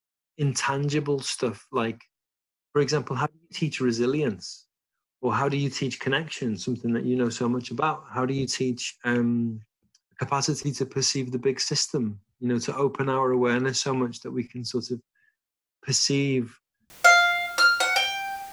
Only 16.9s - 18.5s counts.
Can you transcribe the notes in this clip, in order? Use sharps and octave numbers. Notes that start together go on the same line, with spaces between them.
F5
F6
F#5
G5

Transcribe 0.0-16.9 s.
intangible stuff like, for example, how do you teach resilience? Or how do you teach connection, something that you know so much about? How do you teach um, capacity to perceive the big system? You know, to open our awareness so much that we can sort of perceive